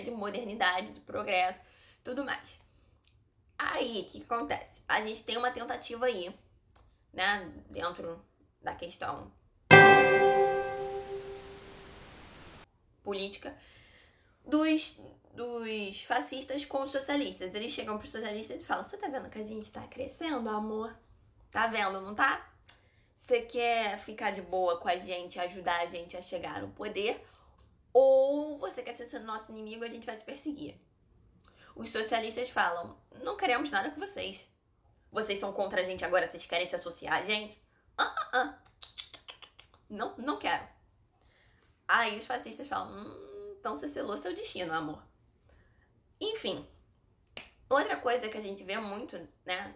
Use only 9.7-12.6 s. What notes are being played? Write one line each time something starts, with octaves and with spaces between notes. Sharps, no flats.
G4 C5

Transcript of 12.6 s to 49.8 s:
política, dos, dos fascistas com os socialistas. Eles chegam para os socialistas e falam: Você tá vendo que a gente tá crescendo, amor? Tá vendo, não tá? Você quer ficar de boa com a gente, ajudar a gente a chegar no poder, ou você quer ser nosso inimigo e a gente vai te perseguir. Os socialistas falam: não queremos nada com vocês. Vocês são contra a gente agora, vocês querem se associar a gente? Ah, ah, ah. Não, não quero. Aí os fascistas falam: hum, então você selou seu destino, amor. Enfim. Outra coisa que a gente vê muito né,